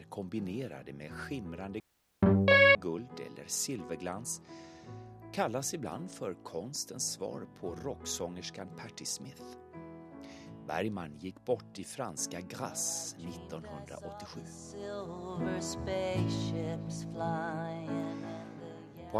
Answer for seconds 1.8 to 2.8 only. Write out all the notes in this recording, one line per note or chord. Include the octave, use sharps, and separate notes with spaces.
G2
C#5